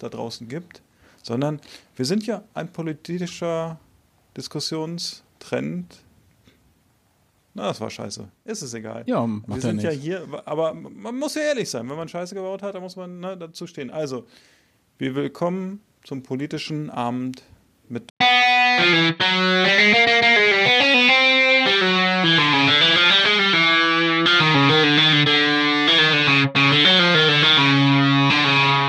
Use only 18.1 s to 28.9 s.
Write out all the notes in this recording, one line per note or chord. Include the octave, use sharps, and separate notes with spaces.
B3
F3
E3
F#3
G3
G#3
A#3
A#3
A#3
G#3
G3
B3
C#4
B3
C4
G3
F#3
E3
D3
C#3
D3
E3
F3
G3
G#3
G3
E3
F3
D#3
C#3
D#3
D3
D#3
D3
D3
E3
D#3
D3
C#3
C#3
D3
F#3
F3
D#3
D3
D#3
C#3
D3
C#3